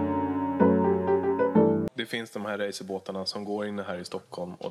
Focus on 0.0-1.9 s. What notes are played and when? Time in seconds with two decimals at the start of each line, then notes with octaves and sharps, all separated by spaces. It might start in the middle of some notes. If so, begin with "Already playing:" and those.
Already playing: F#2 D3 A3
0.60 F#2 F#3 A3 B4
0.84 G4
1.07 G4
1.23 G4
1.39 B4
1.55 G2 E3 A3 A4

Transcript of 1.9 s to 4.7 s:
Det finns de här racerbåtarna som går inne här i Stockholm och,